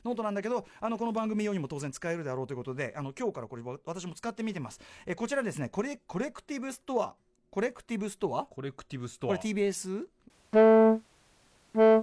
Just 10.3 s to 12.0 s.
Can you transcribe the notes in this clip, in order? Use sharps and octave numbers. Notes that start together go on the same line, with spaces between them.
A3
A3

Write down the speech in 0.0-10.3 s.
ノートなんだけど、あのこの番組用にも当然使えるであろうということであの今日からこれ私も使ってみてます、えーこちらですねコレコレクティブストア。コレクティブストア？コレクティブストア。これ TBS